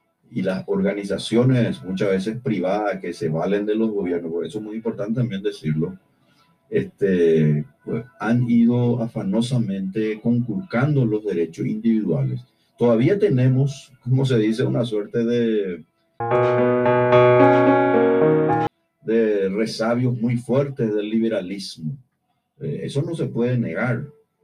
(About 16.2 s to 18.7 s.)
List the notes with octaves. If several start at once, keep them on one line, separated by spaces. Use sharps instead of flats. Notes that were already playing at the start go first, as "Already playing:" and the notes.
Already playing: A#2
B2
B3
B2
B2
C#4
C#4
A#3
D#3
A#2